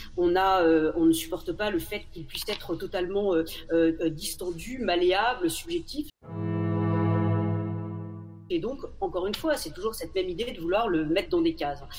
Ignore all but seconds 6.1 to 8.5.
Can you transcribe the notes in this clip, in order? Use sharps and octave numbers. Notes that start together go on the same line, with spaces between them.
G#2 E3